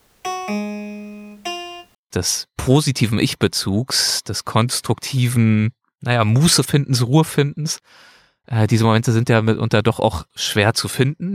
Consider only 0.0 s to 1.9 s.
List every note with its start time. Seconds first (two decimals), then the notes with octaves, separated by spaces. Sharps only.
0.25 F#4
0.48 G#3
1.46 F4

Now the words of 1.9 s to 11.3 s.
des positiven Ich-Bezugs, des konstruktiven, naja, Mußefindens, Ruhefindens, äh, diese Momente sind ja mitunter doch auch schwer zu finden.